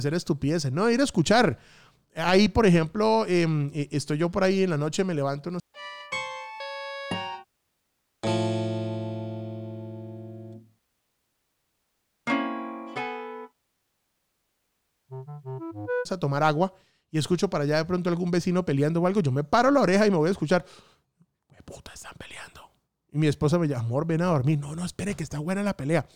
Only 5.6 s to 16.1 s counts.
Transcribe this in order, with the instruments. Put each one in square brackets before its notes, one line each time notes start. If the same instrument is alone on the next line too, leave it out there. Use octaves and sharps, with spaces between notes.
[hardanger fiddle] D5 B5
[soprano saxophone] C5 [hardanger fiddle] A5 [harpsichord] C#6
[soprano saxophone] C#5
[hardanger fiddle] F#4 G5 [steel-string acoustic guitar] A#5
[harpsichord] A2 F3
[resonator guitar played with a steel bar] A#3 C4 C#4 E4
B3 A4 G#5
[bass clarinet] C3
D3
C3
E4
G#2
B4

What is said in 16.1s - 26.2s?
sé, a tomar agua y escucho para allá de pronto algún vecino peleando o algo, yo me paro la oreja y me voy a escuchar. puta, están peleando! Mi esposa me llama, amor, ven a dormir. No, no, espere, que está buena la pelea.